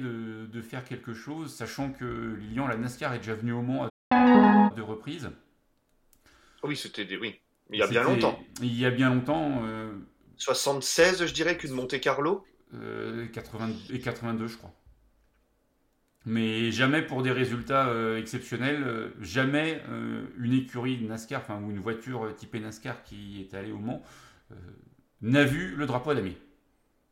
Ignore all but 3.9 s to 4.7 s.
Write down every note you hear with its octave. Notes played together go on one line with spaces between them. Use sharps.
B3 G#5
A#5
G#3
G#5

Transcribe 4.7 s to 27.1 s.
deux reprises. Oui, c'était des... oui. Il y a bien longtemps. Il y a bien longtemps. 76, je dirais, qu'une Monte Carlo. 80, et 82, je crois mais jamais pour des résultats euh, exceptionnels, euh, jamais euh, une écurie de NASCAR, enfin ou une voiture typée NASCAR qui est allée au Mans n'a vu le drapeau à damier.